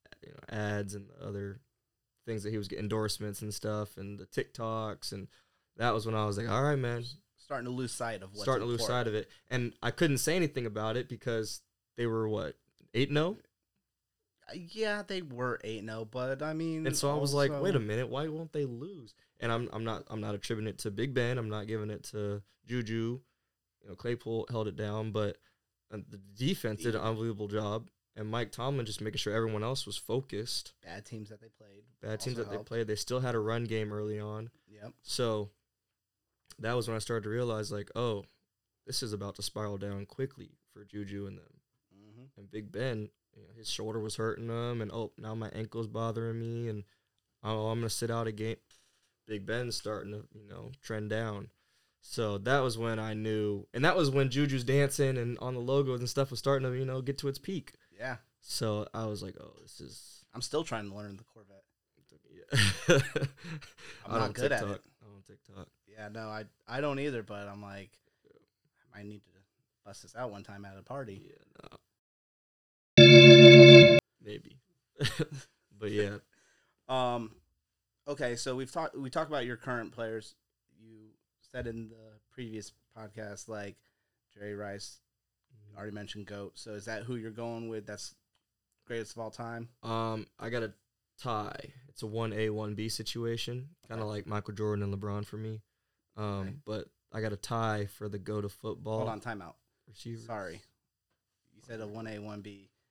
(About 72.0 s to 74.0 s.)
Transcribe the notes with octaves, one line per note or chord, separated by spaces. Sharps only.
C#3 A3 F4 D5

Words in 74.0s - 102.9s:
maybe. but yeah, Um, okay, so we've talked we talked about your current players. You said in the previous podcast, like Jerry Rice, already mentioned Goat. So is that who you're going with? That's greatest of all time. um, I got a tie. It's a one A one B situation, kind of like Michael Jordan and LeBron for me. Um, Okay. but I got a tie for the go to football Hold on, timeout. receiver. Sorry, you said a one A one B